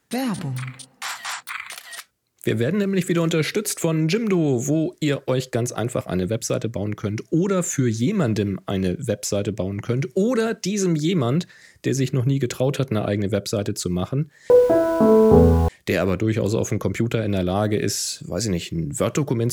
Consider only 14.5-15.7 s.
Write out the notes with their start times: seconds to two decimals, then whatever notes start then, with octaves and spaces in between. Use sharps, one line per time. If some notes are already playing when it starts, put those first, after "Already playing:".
Already playing: B4
14.70 E4
15.00 A3
15.31 E2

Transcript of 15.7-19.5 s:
der aber durchaus auf dem Computer in der Lage ist, weiß ich nicht, ein Word-Dokument